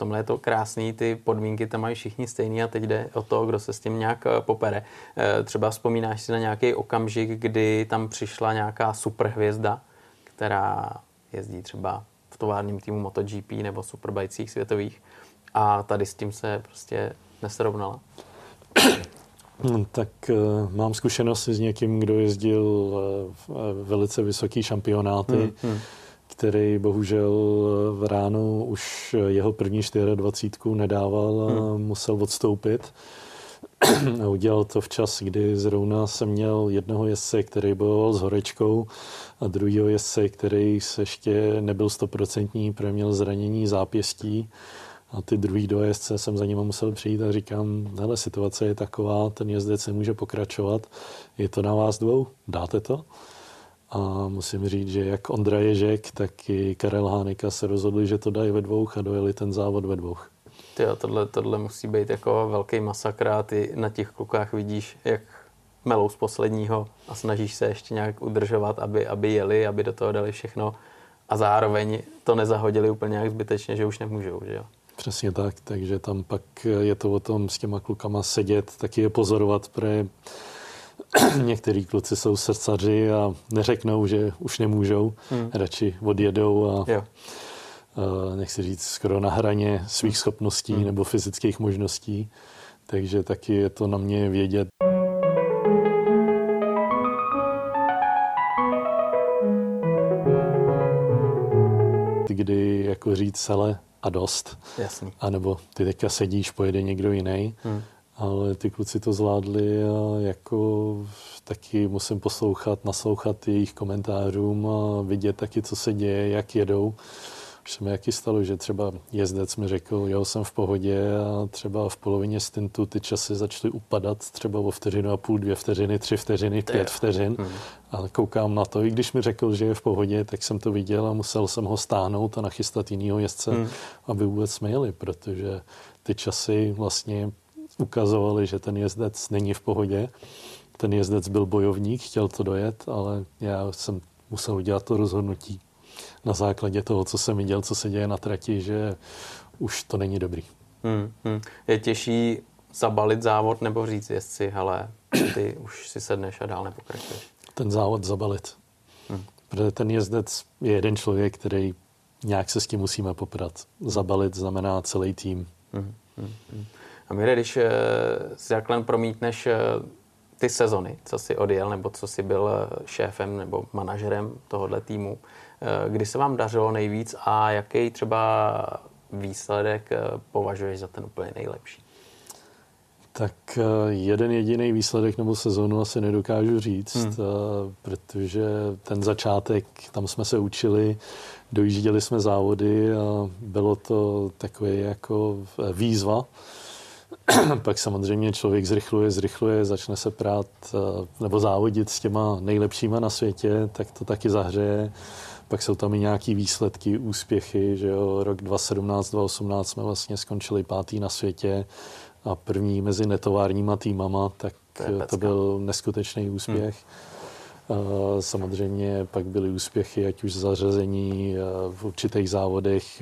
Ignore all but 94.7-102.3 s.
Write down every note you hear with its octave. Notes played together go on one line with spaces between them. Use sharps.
F#3 C#5
E3 C#5
B4
A4
G#3 G#4
G#4
A3 G#4
G#4
G#4
D#5
B5
B3 C#6
D#6
D#6
C#4 D#6
A5
F#5
G#5
G#5
B5
B5
B3 C#6
D#5
E5
D#5
B4
B4
G#3
E3 B4
C#5
F#4
C#3 G#4
F#4
G#4
C#3 B4
B4
B4
B2 A4
G#4
F#4
A2 G#4
F#4
G#4
G#4
A4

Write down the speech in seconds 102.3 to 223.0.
kdy jako říct hele a dost. Jasný. A nebo ty teďka sedíš, pojede někdo jiný. Hmm ale ty kluci to zvládli a jako taky musím poslouchat, naslouchat jejich komentářům a vidět taky, co se děje, jak jedou. Už se mi jaký stalo, že třeba jezdec mi řekl, jo, jsem v pohodě a třeba v polovině stintu ty časy začaly upadat třeba o vteřinu a půl, dvě vteřiny, tři vteřiny, pět vteřin. Hmm. A koukám na to, i když mi řekl, že je v pohodě, tak jsem to viděl a musel jsem ho stáhnout a nachystat jinýho jezdce, hmm. aby vůbec jsme jeli, protože ty časy vlastně ukazovali, že ten jezdec není v pohodě. Ten jezdec byl bojovník, chtěl to dojet, ale já jsem musel udělat to rozhodnutí na základě toho, co jsem viděl, co se děje na trati, že už to není dobrý. Hmm, hmm. Je těžší zabalit závod nebo říct jezdci, hele, ty už si sedneš a dál nepokračuješ? Ten závod zabalit. Hmm. Protože ten jezdec je jeden člověk, který nějak se s tím musíme poprat. Zabalit znamená celý tým. Hmm, hmm, hmm. A Mire, když eh, si takhle promítneš eh, ty sezony, co jsi odjel, nebo co jsi byl eh, šéfem nebo manažerem tohohle týmu, kdy se vám dařilo nejvíc a jaký třeba výsledek považuješ za ten úplně nejlepší? Tak jeden jediný výsledek nebo sezonu asi nedokážu říct, hmm. protože ten začátek, tam jsme se učili, dojížděli jsme závody a bylo to takové jako výzva. pak samozřejmě člověk zrychluje, zrychluje, začne se prát eh, nebo závodit s těma nejlepšíma na světě, tak to taky zahřeje. Pak jsou tam i nějaký výsledky, úspěchy, že jo, rok 2017, 2018 jsme vlastně skončili pátý na světě a první mezi netovárníma týmama, tak to, to byl neskutečný úspěch. Hmm. Samozřejmě pak byly úspěchy, ať už zařazení v určitých závodech,